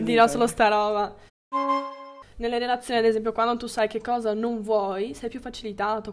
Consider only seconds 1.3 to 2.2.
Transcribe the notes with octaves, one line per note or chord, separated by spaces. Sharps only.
C#4 C6
C6